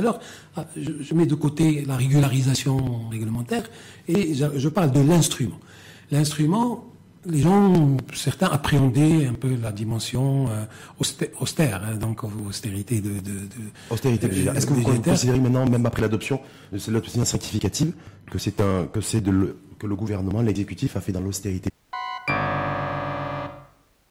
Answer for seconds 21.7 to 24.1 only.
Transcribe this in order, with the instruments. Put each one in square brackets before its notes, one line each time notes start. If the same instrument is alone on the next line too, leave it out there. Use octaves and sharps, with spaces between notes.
[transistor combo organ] F#5 B5 C6
[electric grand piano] G1 D7 [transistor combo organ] C#3 D4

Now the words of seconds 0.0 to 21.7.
à l'heure, ah, je, je mets de côté la régularisation réglementaire et je, je parle de l'instrument. L'instrument, les gens, certains appréhendaient un peu la dimension euh, austé- austère, hein, donc austérité de, de, de Austérité euh, budgétaire. Est-ce que vous considérez maintenant, même après l'adoption de cette loi de finances rectificative, que c'est un, que c'est de le, que le gouvernement, l'exécutif a fait dans l'austérité